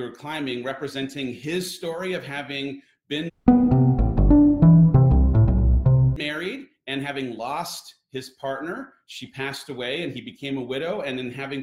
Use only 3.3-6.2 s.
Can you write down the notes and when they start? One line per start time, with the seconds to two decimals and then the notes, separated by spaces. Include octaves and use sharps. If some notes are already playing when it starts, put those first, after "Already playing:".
3.48 B3
3.71 C3
3.99 A1
4.17 G1
4.30 D4
4.62 E3
4.94 C3
5.11 C2
5.35 A2
5.48 B1
5.86 C3